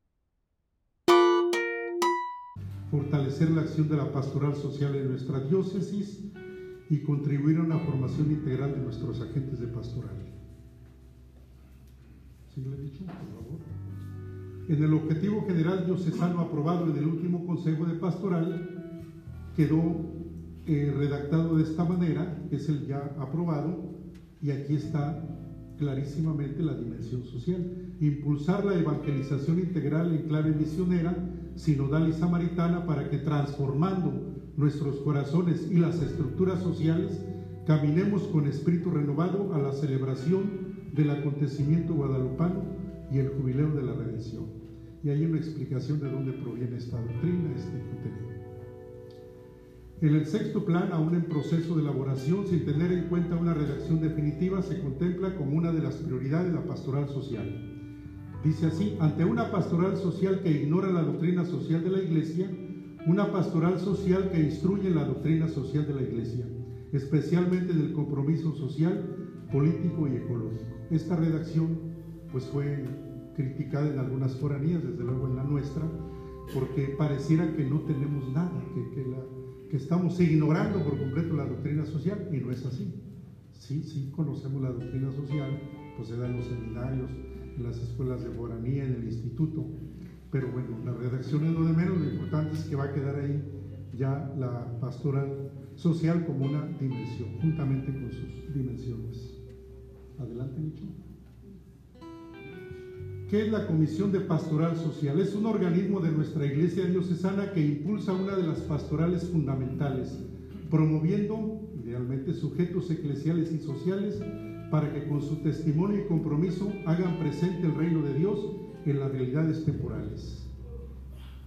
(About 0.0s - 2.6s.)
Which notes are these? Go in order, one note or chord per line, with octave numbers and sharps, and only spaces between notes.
F4 A4 B4 D6
A#4
B5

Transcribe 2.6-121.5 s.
fortalecer la acción de la pastoral social en nuestra diócesis, y contribuir a una formación integral de nuestros agentes de pastoral. ¿Sí le he dicho, por favor? En el objetivo general diocesano aprobado en el último Consejo de Pastoral, quedó eh, redactado de esta manera, que es el ya aprobado, y aquí está clarísimamente la dimensión social. Impulsar la evangelización integral en clave misionera, sinodal y samaritana para que transformando nuestros corazones y las estructuras sociales, caminemos con espíritu renovado a la celebración del acontecimiento guadalupano y el jubileo de la redención. Y hay una explicación de dónde proviene esta doctrina, este contenido. En el sexto plan, aún en proceso de elaboración, sin tener en cuenta una redacción definitiva, se contempla como una de las prioridades la pastoral social. Dice así, ante una pastoral social que ignora la doctrina social de la Iglesia, una pastoral social que instruye la doctrina social de la Iglesia, especialmente del compromiso social, político y ecológico. Esta redacción pues fue criticada en algunas foranías, desde luego en la nuestra, porque pareciera que no tenemos nada, que, que estamos ignorando por completo la doctrina social y no es así. Sí, sí conocemos la doctrina social, pues se da en los seminarios, en las escuelas de foranía, en el instituto, pero bueno, la redacción es lo de menos, lo importante es que va a quedar ahí ya la pastoral social como una dimensión, juntamente con sus dimensiones. Adelante, Micho. ¿Qué es la Comisión de Pastoral Social? Es un organismo de nuestra Iglesia Diocesana que impulsa una de las pastorales fundamentales, promoviendo, idealmente, sujetos eclesiales y sociales para que con su testimonio y compromiso hagan presente el reino de Dios en las realidades temporales.